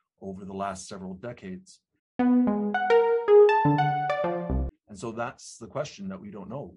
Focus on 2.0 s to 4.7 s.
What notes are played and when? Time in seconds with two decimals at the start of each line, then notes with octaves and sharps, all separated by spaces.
2.19 B3
2.47 G#3
2.74 F#5
2.90 A#4
3.28 G#4
3.49 A5
3.65 D3
3.78 F#5
4.10 D5
4.24 F3
4.50 C2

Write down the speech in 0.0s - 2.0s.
over the last several decades.